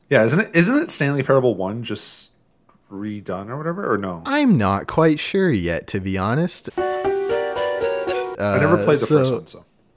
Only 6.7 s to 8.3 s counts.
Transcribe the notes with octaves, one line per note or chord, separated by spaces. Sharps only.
F#4 D5
G4
A#4 D5
B4 D5
A#4 C#5
F#4 C#5
B4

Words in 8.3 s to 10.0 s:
Uh, I never played the so, first one, so